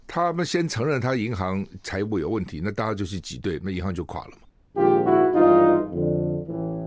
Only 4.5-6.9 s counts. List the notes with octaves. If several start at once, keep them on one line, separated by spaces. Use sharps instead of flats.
A#1 G#2 D#3 F4 G4
E4 F#4
G#1 G2 E3 D#4 F4
F2 D3
A1 A2 E3